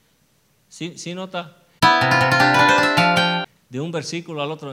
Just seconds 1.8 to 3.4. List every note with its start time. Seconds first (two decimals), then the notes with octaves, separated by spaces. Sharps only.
1.82 B3 E4
2.01 C3
2.11 F4
2.21 C3
2.31 F4
2.40 D4 G4
2.54 D4 B4
2.69 C5
2.78 D4
2.83 E5
2.97 F3 F5
3.16 F3 G5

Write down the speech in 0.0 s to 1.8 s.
¿Sí, nota?